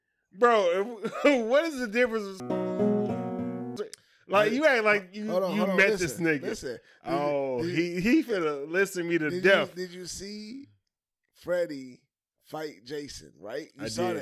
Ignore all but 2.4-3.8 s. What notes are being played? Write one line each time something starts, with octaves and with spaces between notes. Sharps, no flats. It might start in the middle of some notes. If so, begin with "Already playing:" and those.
Already playing: B2
F#3 D#4
B2 G#3
F#3 A#3
B2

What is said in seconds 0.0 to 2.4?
bro. what is the difference?